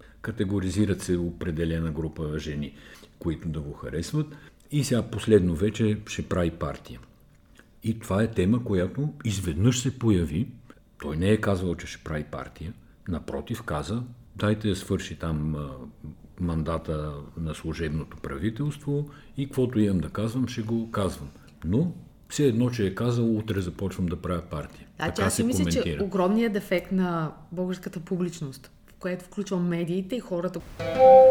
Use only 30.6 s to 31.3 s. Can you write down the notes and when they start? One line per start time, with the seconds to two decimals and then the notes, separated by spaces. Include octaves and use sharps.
30.79 E3
30.95 C4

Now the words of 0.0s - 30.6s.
Категоризират се определена група жени, които да го харесват. И сега последно вече ще прави партия. И това е тема, която изведнъж се появи. Той не е казвал, че ще прави партия Напротив, каза, дайте да свърши там мандата на служебното правителство и каквото имам да казвам, ще го казвам. Но все едно, че е казал, утре започвам да правя партия. Така аз си мисля, че огромният дефект на българската публичност, което включвам медиите и хората,